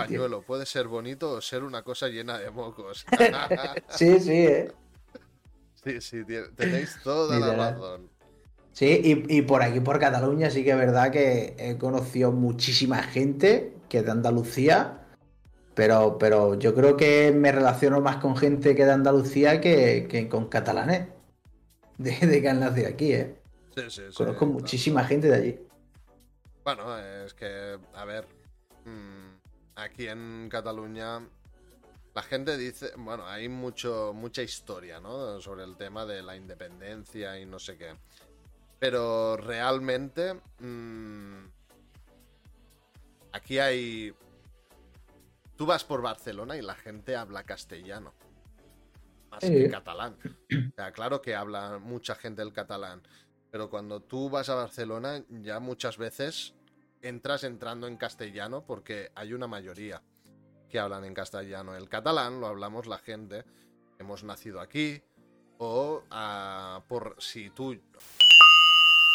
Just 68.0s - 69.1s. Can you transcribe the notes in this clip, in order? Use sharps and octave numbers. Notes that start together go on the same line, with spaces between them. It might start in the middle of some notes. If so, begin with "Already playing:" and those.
F#7
F7
D#6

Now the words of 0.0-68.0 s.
pañuelo, puede ser bonito o ser una cosa llena de mocos. Sí, sí, ¿eh? sí, sí, tenéis toda la razón. Sí, y, y por aquí, por Cataluña, sí que es verdad que he conocido muchísima gente que es de Andalucía, pero, pero yo creo que me relaciono más con gente que de Andalucía que, que con catalanes, de, de que han nacido aquí, ¿eh? Sí, sí, sí. Conozco muchísima gente de allí. Bueno, es que, a ver, aquí en Cataluña la gente dice, bueno, hay mucho, mucha historia, ¿no? Sobre el tema de la independencia y no sé qué. Pero realmente, mm, aquí hay... Tú vas por Barcelona y la gente habla castellano. Más Sí. que catalán. O sea, claro que habla mucha gente el catalán. Pero cuando tú vas a Barcelona, ya muchas veces entras entrando en castellano porque hay una mayoría que hablan en castellano. El catalán lo hablamos la gente hemos nacido aquí o ah, por si tú